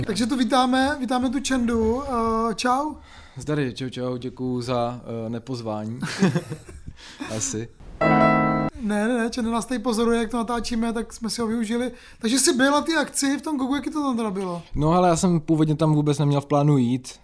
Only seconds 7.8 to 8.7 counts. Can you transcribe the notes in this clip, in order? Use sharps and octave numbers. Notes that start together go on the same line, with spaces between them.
D#3 A3 C4 E4 E5
F#5
E5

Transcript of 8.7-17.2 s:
Ne, ne, ne, Čenda nás tady pozoruje, jak to natáčíme, tak jsme si ho využili. Takže jsi byl na té akci v tom Gogu, jaký to tam teda bylo? No ale já jsem původně tam vůbec neměl v plánu jít.